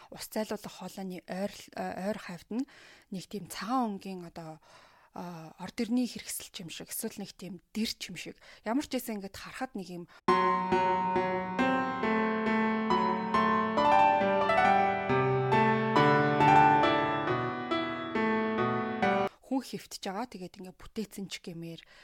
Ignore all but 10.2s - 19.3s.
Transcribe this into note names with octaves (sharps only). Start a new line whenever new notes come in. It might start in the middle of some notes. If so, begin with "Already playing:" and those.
F#3 C6
F#3
F#3
C4
A3
A3
F#3 B5
A3 C6
D4 B5
A5
G5
A5
G3
D5
E5
F#5
G3 G5
C3
A3 A5
D3 B5
D3 A5
G5
A5
E4 D5
B2
E4
A3
B2
G3 F#5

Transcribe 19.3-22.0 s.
хүн хөвтж байгаа. Тэгээд ингээд бүтээцэн ч гэмээр